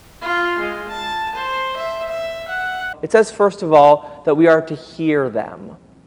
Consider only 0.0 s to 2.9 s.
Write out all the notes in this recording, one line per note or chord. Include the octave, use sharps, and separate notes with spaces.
F4
G#3
A5
C5
E5
E5
F#5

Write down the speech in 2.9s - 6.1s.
it says, first of all, that we are to hear them.